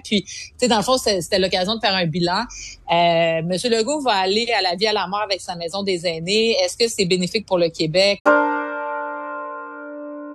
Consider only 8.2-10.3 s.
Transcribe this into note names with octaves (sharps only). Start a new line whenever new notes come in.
D4 A#4 C5 D5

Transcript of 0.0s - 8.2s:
Puis, tu sais, dans le fond, c'était l'occasion de faire un bilan. Euh, Monsieur Legault va aller à la vie à la mort avec sa maison des aînés. Est-ce que c'est bénéfique pour le Québec?